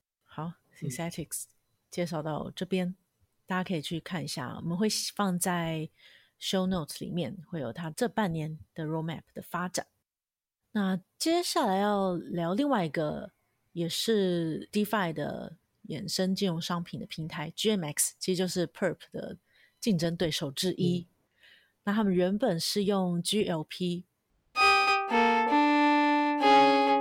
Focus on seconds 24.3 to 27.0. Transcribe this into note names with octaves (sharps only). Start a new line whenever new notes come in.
G4 D#6
A#3 A4
D4
C#4 G#4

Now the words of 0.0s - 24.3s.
好，Synthetics、嗯、介绍到这边，大家可以去看一下，我们会放在 Show Notes 里面，会有它这半年的 Roadmap 的发展。那接下来要聊另外一个，也是 DeFi 的 衍生金融商品的平台 GMX，其实就是 Perp 的 竞争对手之一。嗯 那他们原本是用 GLP，